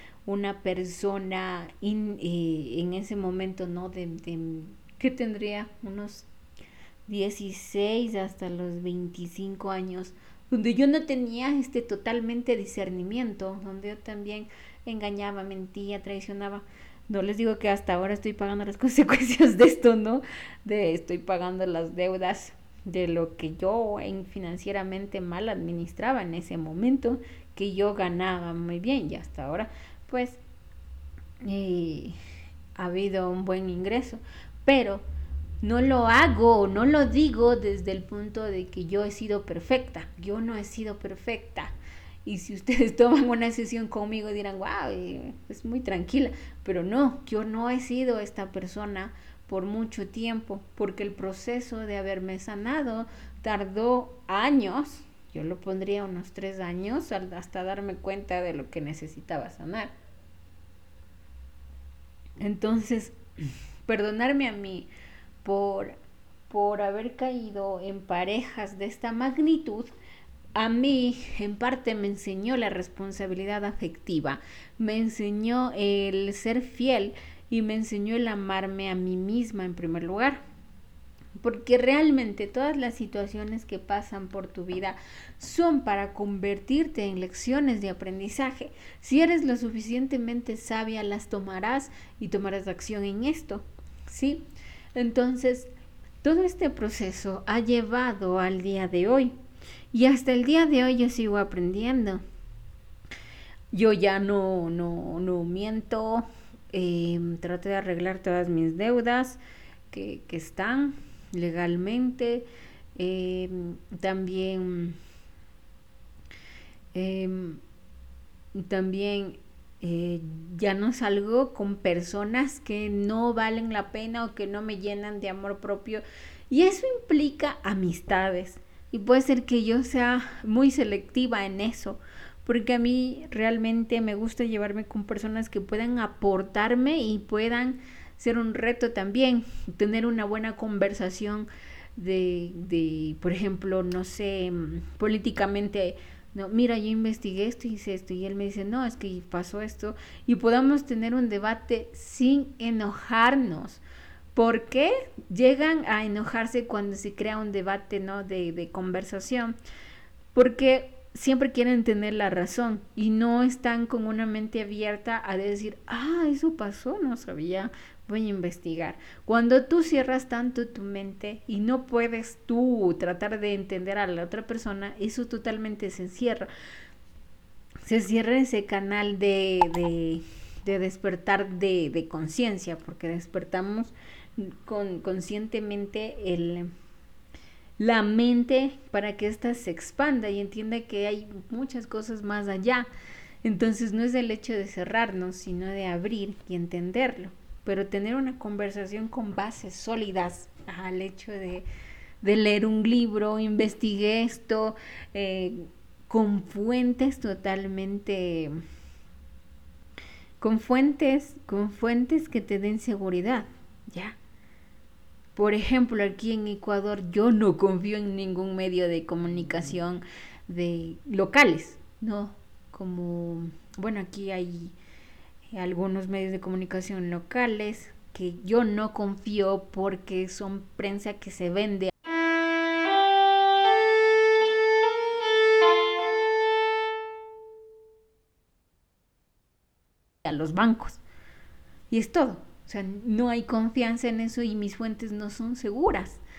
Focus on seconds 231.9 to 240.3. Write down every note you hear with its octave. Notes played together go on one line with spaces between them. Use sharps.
E4
G4
A4
A4
A#4
A4
F4
A4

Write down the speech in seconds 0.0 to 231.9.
una persona eh, en ese momento, ¿no? De, que tendría unos 16 hasta los 25 años, donde yo no tenía este totalmente discernimiento, donde yo también engañaba, mentía, traicionaba. No les digo que hasta ahora estoy pagando las consecuencias de esto, ¿no? De estoy pagando las deudas de lo que yo en financieramente mal administraba en ese momento, que yo ganaba muy bien y hasta ahora pues eh, ha habido un buen ingreso, pero no lo hago, no lo digo desde el punto de que yo he sido perfecta, yo no he sido perfecta. Y si ustedes toman una sesión conmigo dirán, wow, eh, es muy tranquila, pero no, yo no he sido esta persona por mucho tiempo, porque el proceso de haberme sanado tardó años, yo lo pondría unos tres años hasta darme cuenta de lo que necesitaba sanar. Entonces, perdonarme a mí por, por haber caído en parejas de esta magnitud, a mí en parte me enseñó la responsabilidad afectiva, me enseñó el ser fiel y me enseñó el amarme a mí misma en primer lugar. Porque realmente todas las situaciones que pasan por tu vida son para convertirte en lecciones de aprendizaje. Si eres lo suficientemente sabia, las tomarás y tomarás acción en esto. ¿Sí? Entonces, todo este proceso ha llevado al día de hoy. Y hasta el día de hoy yo sigo aprendiendo. Yo ya no, no, no miento, eh, traté de arreglar todas mis deudas que, están legalmente. Em, también em, también eh, ya no salgo con personas que no valen la pena o que no me llenan de amor propio. Y eso implica amistades. Y puede ser que yo sea muy selectiva en eso porque a mí realmente me gusta llevarme con personas que puedan aportarme y puedan ser un reto también, tener una buena conversación de, de por ejemplo, no sé, políticamente, no, mira, yo investigué esto y hice esto, y él me dice, no, es que pasó esto, y podamos tener un debate sin enojarnos. ¿Por qué llegan a enojarse cuando se crea un debate ¿no? de, de conversación? Porque siempre quieren tener la razón y no están con una mente abierta a decir, ah, eso pasó, no sabía, voy a investigar. Cuando tú cierras tanto tu mente y no puedes tú tratar de entender a la otra persona, eso totalmente se cierra. Se cierra ese canal de, de, de despertar de, de conciencia, porque despertamos con, conscientemente el la mente para que ésta se expanda y entienda que hay muchas cosas más allá. Entonces no es el hecho de cerrarnos, sino de abrir y entenderlo. Pero tener una conversación con bases sólidas al hecho de, leer un libro, investigué esto, eh, con fuentes totalmente, con fuentes, con fuentes que te den seguridad, ¿ya? Por ejemplo, aquí en Ecuador yo no confío en ningún medio de comunicación de locales, ¿no? Como, bueno, aquí hay algunos medios de comunicación locales que yo no confío porque son prensa que se vende